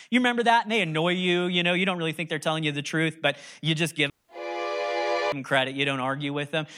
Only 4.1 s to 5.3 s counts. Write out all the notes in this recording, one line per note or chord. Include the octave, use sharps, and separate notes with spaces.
F4 G#4 B4 D5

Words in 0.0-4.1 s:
You remember that? And they annoy you. You know, you don't really think they're telling you the truth, but you just give